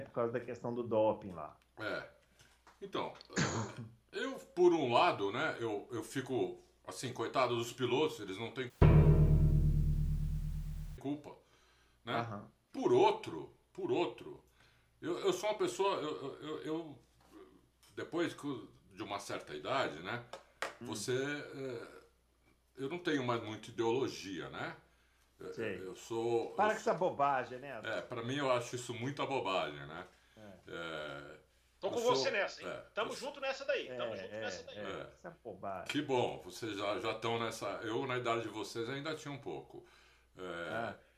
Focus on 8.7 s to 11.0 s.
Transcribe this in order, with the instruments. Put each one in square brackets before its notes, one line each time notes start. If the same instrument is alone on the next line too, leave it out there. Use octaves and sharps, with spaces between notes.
[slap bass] D1 D#2 D#3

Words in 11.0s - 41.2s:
culpa. Né? Uhum. Por outro, por outro, eu, eu sou uma pessoa, eu, eu, eu depois de uma certa idade, né, hum. você é, eu não tenho mais muita ideologia, né? Sei. Eu sou. Para eu, com essa bobagem, né? É, para mim eu acho isso muita bobagem, né? É, Tô com sou- você nessa, hein? é, Tamo eu- junto nessa daí. Tamo É, junto é, nessa daí. é, Essa bobagem. que bom, vocês já já estão nessa. Eu, na idade de vocês, ainda tinha um pouco. É, Ah.